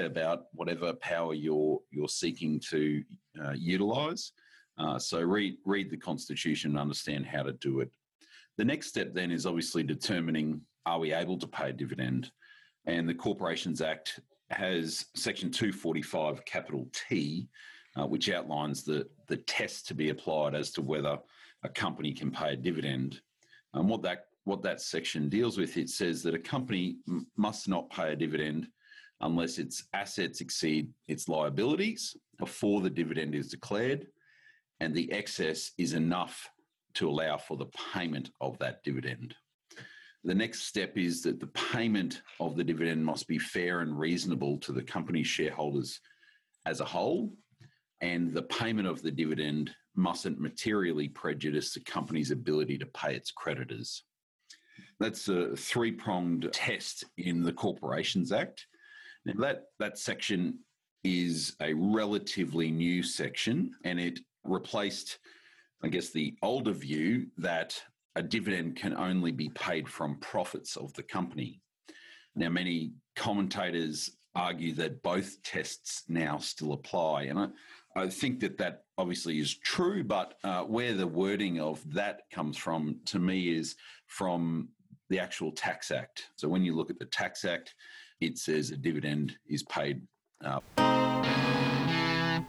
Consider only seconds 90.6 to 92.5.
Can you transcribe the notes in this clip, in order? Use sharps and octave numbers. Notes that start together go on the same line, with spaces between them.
C3 A3 C4 D#4 C5
C#3 A#3 B4 G#5
E3 G#4 A5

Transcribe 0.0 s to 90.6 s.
about whatever power you're you're seeking to uh, utilize. Uh, so read read the constitution and understand how to do it. The next step then is obviously determining are we able to pay a dividend, and the Corporations Act has Section 245, capital T, uh, which outlines the, the test to be applied as to whether a company can pay a dividend. And what that what that section deals with, it says that a company m- must not pay a dividend unless its assets exceed its liabilities before the dividend is declared, and the excess is enough to allow for the payment of that dividend. The next step is that the payment of the dividend must be fair and reasonable to the company's shareholders as a whole, and the payment of the dividend mustn't materially prejudice the company's ability to pay its creditors. That's a three pronged test in the Corporations Act. Now, that, that section is a relatively new section and it replaced, I guess, the older view that a dividend can only be paid from profits of the company. Now, many commentators argue that both tests now still apply. And I, I think that that obviously is true, but uh, where the wording of that comes from to me is from the actual Tax Act. So when you look at the Tax Act, it says a dividend is paid uh,